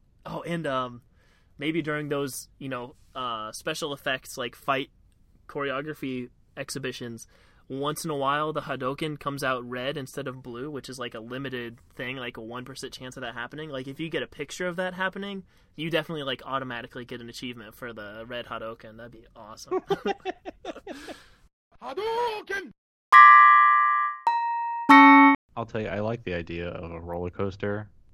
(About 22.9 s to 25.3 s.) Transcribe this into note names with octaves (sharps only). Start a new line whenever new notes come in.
C6 D6 G#6 A#6 B6
A#5
C#4 A5 C#6 E6 A#6 C#7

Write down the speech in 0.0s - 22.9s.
Oh, and um, maybe during those, you know, uh, special effects like fight choreography exhibitions, once in a while the Hadoken comes out red instead of blue, which is like a limited thing, like a one percent chance of that happening. Like if you get a picture of that happening, you definitely like automatically get an achievement for the red Hadoken. That'd be awesome. Hadoken!